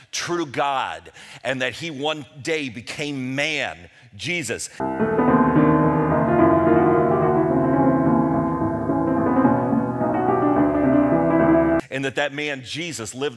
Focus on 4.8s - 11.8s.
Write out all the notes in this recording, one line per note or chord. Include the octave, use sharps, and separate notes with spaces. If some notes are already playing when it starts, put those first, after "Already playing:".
Already playing: C2
E1 A3
B3
D#2 C4
D#3 D4
E1
F#1 D#4
F4
F#2 E4
D#3 F4
F#4
F4
F#1
G4
D#2 F#4
E4
C#3 C4
C4
E3 C#4
C4
D#2
A1
A2
E3 C#4
C4
A1
B3
C4
B2 C#4
B2
B1 D#4
F#4
B1 G4
D4
D2 D4
D4
C3
D4
E3
E4
D2
E4